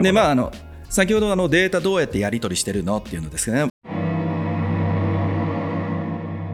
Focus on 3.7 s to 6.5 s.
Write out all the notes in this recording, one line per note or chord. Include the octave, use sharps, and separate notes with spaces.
G2 D#3 E3 A3 A#3 C#4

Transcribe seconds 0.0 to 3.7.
でまああの先ほどあのデータどうやってやり取りしてるのっていうのです